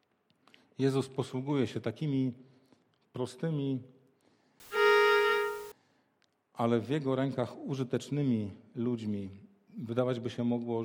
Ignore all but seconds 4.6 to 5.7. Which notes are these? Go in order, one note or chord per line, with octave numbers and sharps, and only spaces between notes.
G#4 A#4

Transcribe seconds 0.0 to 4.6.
Jezus posługuje się takimi prostymi,